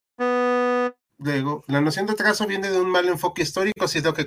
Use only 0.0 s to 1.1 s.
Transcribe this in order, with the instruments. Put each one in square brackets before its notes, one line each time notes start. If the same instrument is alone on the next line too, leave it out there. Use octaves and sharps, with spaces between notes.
[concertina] B3